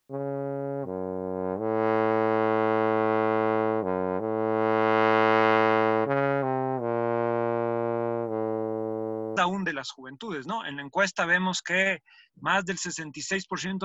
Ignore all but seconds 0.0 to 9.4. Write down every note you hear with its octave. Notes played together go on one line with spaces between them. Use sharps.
C#3
F#2
A2
F#2
A2
C#3
C3
A#2
A2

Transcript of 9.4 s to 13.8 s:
aún de las juventudes, ¿no? En la encuesta vemos que más del 66%